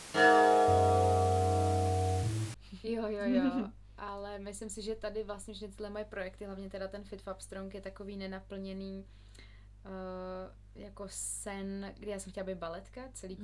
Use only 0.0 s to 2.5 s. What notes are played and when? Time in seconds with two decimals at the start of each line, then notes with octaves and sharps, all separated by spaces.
0.14 G#2 A#4 E5 F#5
0.68 F#2
2.23 A2